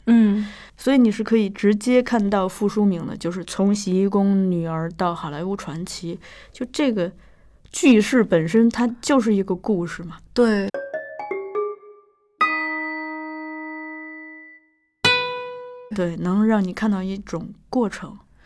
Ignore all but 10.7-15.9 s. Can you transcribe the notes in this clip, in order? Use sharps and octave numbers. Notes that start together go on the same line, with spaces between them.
C#5
D#5
G#5
G4
G#4
D#4 D#6 B6
B4